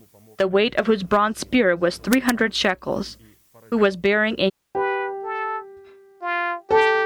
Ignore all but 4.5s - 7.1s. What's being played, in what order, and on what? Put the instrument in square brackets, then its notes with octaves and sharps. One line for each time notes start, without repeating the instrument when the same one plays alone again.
[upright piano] G4 [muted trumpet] B4
[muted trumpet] A4
F4
[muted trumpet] G4 [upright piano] A4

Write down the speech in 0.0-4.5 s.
the weight of whose bronze spear was 300 shekels, who was bearing a